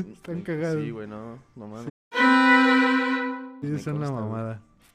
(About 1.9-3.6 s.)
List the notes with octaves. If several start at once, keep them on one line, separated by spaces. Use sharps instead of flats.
C4 B4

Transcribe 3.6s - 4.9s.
Sí, es una güey. mamada.